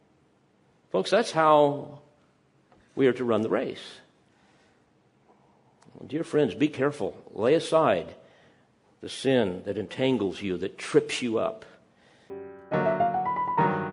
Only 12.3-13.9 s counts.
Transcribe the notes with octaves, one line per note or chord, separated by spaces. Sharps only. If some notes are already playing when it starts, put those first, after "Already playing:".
Already playing: F#2 G3
D3 F#3 A#3 D#5
E5
F5
F#5
B5
B5
B5
G2 D#3 F#3 A#5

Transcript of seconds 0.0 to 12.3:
Folks, that's how we are to run the race. Dear friends, be careful. Lay aside the sin that entangles you, that trips you up.